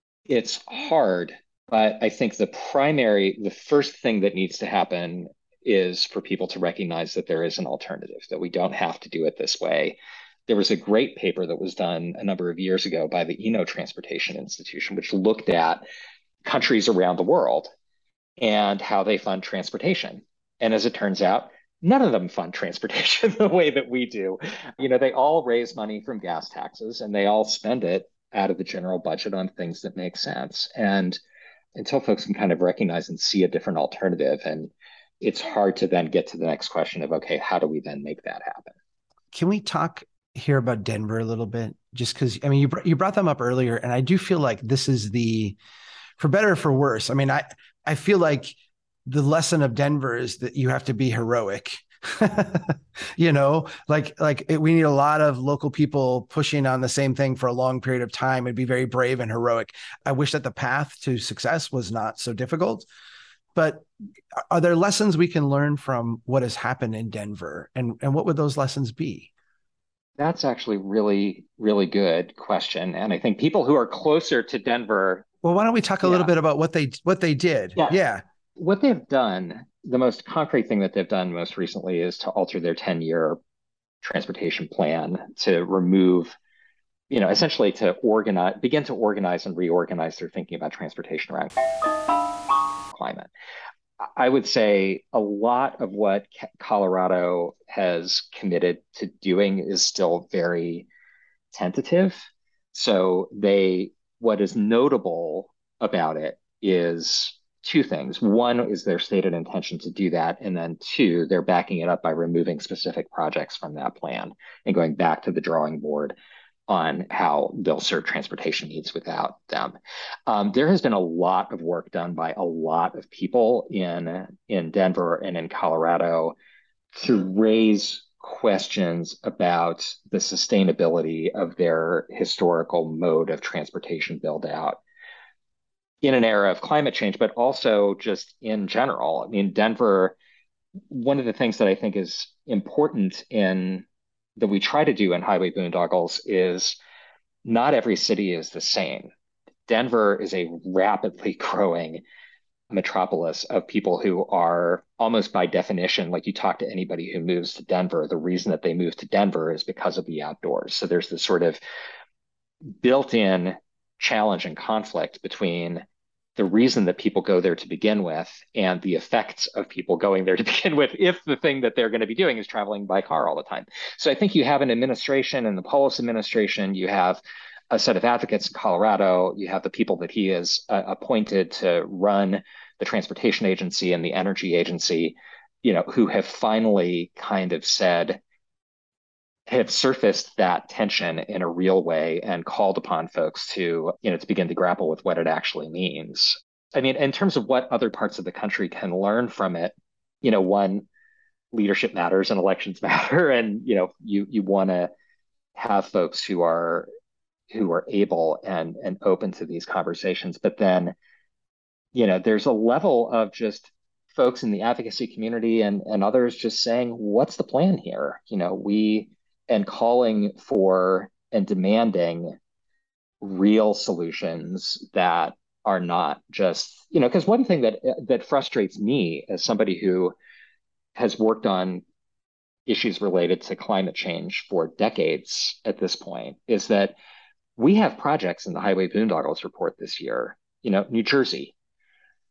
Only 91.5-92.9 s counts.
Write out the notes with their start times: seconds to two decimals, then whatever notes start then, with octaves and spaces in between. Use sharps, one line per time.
91.57 E5 G5
91.82 D#4 D#5 D#6
92.08 D4 F5 B5 E6
92.49 G#5 A#5 C#6 D#6